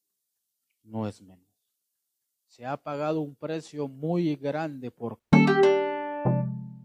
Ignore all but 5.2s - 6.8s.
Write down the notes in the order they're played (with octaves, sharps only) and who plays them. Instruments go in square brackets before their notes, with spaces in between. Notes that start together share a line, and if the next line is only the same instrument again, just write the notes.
[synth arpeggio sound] D#3 G3 A#3 C#4 [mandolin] A4
[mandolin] G4
D4
[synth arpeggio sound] C3 F3 G#3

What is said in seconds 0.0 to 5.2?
No es menos. Se ha pagado un precio muy grande por